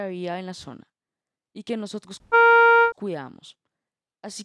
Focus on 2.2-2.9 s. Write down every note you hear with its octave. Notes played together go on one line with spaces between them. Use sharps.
A#4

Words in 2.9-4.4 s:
cuidamos, así